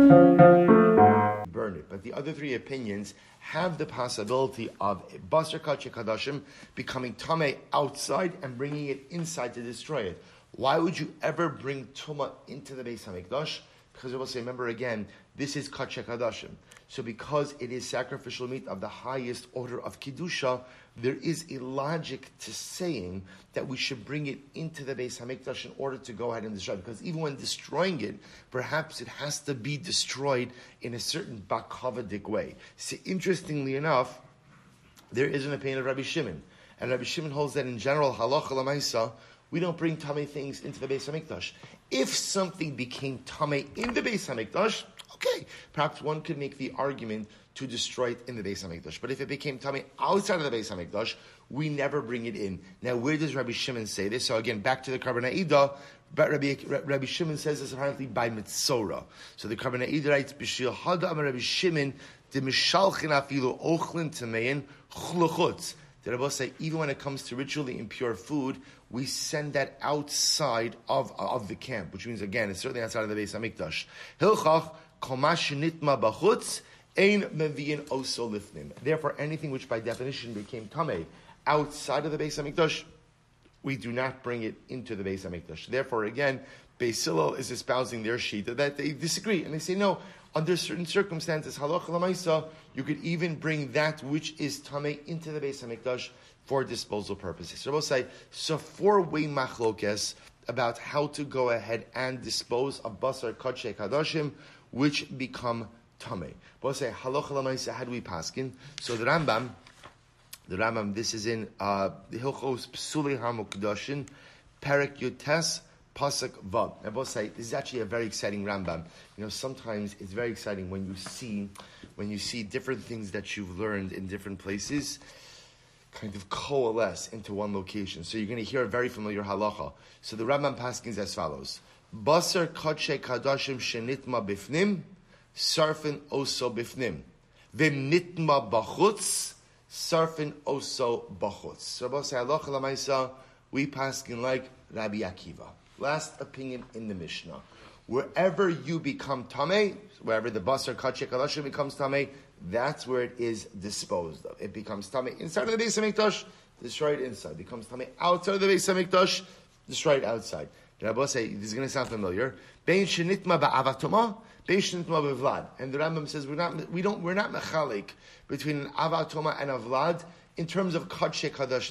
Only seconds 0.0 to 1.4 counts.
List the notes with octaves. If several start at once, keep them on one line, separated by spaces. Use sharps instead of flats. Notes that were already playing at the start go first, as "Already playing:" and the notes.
Already playing: C#4
F3
F3
A3
G#2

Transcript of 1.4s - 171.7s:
burn it. But the other three opinions have the possibility of Basar Kadashim becoming tame outside and bringing it inside to destroy it. Why would you ever bring Tuma into the Beis HaMikdash? Because I will say, remember again, this is Kachek Hadashim. So because it is sacrificial meat of the highest order of Kiddusha, there is a logic to saying that we should bring it into the Beis HaMikdash in order to go ahead and destroy it. Because even when destroying it, perhaps it has to be destroyed in a certain bakavadik way. See, interestingly enough, there is an opinion of Rabbi Shimon. And Rabbi Shimon holds that in general, halacha lamaisa, we don't bring tame things into the Beis Hamikdash. If something became tame in the Beis Hamikdash, okay, perhaps one could make the argument to destroy it in the Beis Hamikdash. But if it became tame outside of the Beis Hamikdash, we never bring it in. Now, where does Rabbi Shimon say this? So again, back to the Korban Ida, but Rabbi, Rabbi Shimon says this apparently by Mitzora. So the Korban Ida writes, B'shil Hada Rabbi Shimon, the Mishalchin Afilu Ochlin Tamein Chluchutz. The Rebbe say even when it comes to ritually impure food, we send that outside of, of the camp, which means again, it's certainly outside of the Beis Hamikdash. Hilchach komash nitma bachutz ein meviin oso. Therefore, anything which by definition became tame outside of the Beis Hamikdash, we do not bring it into the Beis Hamikdash. Therefore, again, Beis Hillel is espousing their sheet that they disagree and they say no. Under certain circumstances, halacha lamaisa, you could even bring that which is tame into the Beis Hamikdash for disposal purposes. So we'll say so four way machlokes about how to go ahead and dispose of basar kadshe kadashim which become tame. We'll say halacha lamaisa. We paskin? So the Rambam. The Rambam, this is in uh, the Hilchos Psuli Hamukdashin, Perek Yutes, Pasuk Vav. I both say this is actually a very exciting Rambam. You know, sometimes it's very exciting when you see when you see different things that you've learned in different places kind of coalesce into one location. So you're going to hear a very familiar halacha. So the Rambam paskins as follows: Basar kadshe kadashim shenitma bifnim, sarfin oso bifnim, vim nitma bachutz sarfin oso bachutz. Rabbi say halacha lamaisa, we paskin like Rabbi Akiva. Last opinion in the Mishnah. Wherever you become tame, wherever the basar kachek kalashim becomes tame, that's where it is disposed of. It becomes tame inside of the base of Mikdash, destroyed inside. It becomes tame outside of the base of Mikdash, destroyed outside. The Rabbi say this is going to sound familiar. Bein shenitma ba'avatoma, bein shenitma b'vlad. And the Rambam says we're not we don't we're not mechalik between an avatoma and a vlad in terms of kadshe kadash.